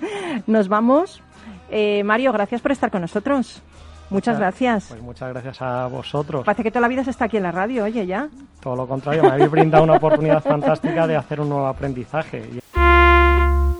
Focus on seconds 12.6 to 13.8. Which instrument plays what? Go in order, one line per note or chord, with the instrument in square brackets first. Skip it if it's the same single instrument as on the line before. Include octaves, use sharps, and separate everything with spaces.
[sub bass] C#2 [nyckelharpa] F4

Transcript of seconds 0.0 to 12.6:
Nos vamos. Eh, Mario, gracias por estar con nosotros. Muchas gracias. Pues muchas gracias a vosotros. Parece que toda la vida se está aquí en la radio, oye, ya. Todo lo contrario, me habéis brindado una oportunidad fantástica de hacer un nuevo aprendizaje y